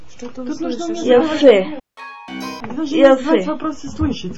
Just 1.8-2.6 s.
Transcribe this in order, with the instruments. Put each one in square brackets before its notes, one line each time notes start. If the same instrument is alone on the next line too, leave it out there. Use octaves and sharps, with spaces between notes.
[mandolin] G#5 A#5 C#6
[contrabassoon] C2 [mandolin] G4 F#5
[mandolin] A#4 D#5 C6 [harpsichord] B4 G5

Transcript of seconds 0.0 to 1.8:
Что ты Тут нужно уметь Яфе.